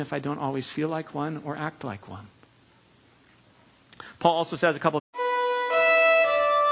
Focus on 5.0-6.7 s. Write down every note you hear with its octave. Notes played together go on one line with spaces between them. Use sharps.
B4
E5
D5